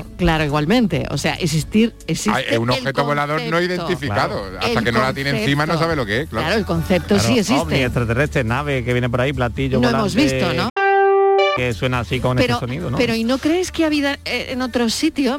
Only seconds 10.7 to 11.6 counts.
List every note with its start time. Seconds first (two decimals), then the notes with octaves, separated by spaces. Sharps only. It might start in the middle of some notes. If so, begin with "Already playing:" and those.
10.76 G4
11.38 D5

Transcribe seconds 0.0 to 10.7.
Claro, igualmente. O sea, existir, existe Ay, es un el objeto volador no identificado. Hasta El que no la tiene encima no sabe lo que es. Claro, Claro, el concepto sí Ovni, existe. extraterrestre, nave que viene por ahí, platillo No volante, hemos visto, ¿no?